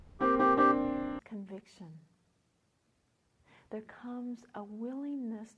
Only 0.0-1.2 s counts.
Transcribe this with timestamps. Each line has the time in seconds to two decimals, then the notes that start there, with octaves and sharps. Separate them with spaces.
0.20 A#3 C4 G4
0.39 A#3 C4 G4
0.57 C4 D4 G4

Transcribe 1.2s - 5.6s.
conviction. There comes a willingness